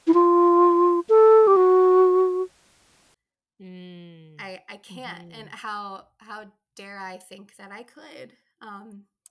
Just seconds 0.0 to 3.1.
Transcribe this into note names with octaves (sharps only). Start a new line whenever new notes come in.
E4
F4
A4
G4
F#4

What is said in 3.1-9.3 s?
Mm. i i can't mm-hmm. and how how dare i think that i could um